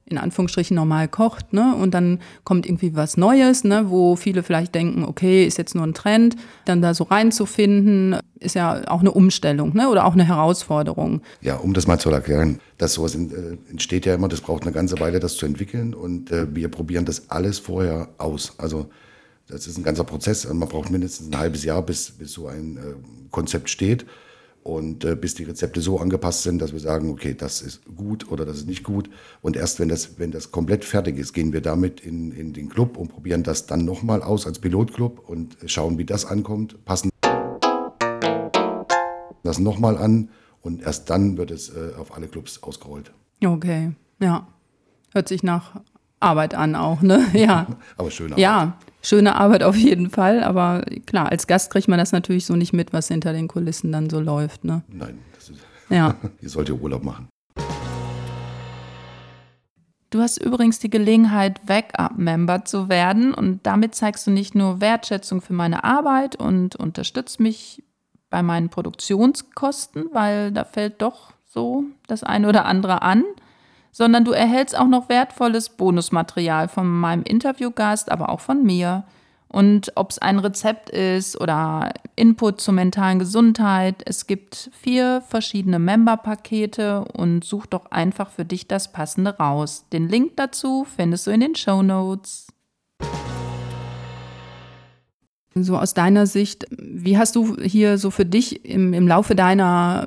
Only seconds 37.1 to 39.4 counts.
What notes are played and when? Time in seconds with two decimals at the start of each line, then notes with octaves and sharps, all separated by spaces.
37.23 C2 B2 A#3 C#4 G#4 A5
37.62 B3 C4 E4 G#4
38.01 A#2 D5 A#5
38.22 A2 E3 A#3
38.54 F#3 A3 A#3 D#4 E4
38.90 F4 C5 F5 G#5 A5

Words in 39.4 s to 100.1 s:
das nochmal an und erst dann wird es äh, auf alle Clubs ausgerollt. Okay, ja. Hört sich nach Arbeit an auch, ne? Ja. aber schöne Arbeit. Ja, schöne Arbeit auf jeden Fall. Aber klar, als Gast kriegt man das natürlich so nicht mit, was hinter den Kulissen dann so läuft, ne? Nein, ja. Ihr sollt ihr Urlaub machen. Du hast übrigens die Gelegenheit, Backup-Member zu werden und damit zeigst du nicht nur Wertschätzung für meine Arbeit und unterstützt mich bei meinen Produktionskosten, weil da fällt doch so das eine oder andere an, sondern du erhältst auch noch wertvolles Bonusmaterial von meinem Interviewgast, aber auch von mir. Und ob es ein Rezept ist oder Input zur mentalen Gesundheit, es gibt vier verschiedene Member-Pakete und such doch einfach für dich das passende raus. Den Link dazu findest du in den Show Notes. So aus deiner Sicht, wie hast du hier so für dich im, im Laufe deiner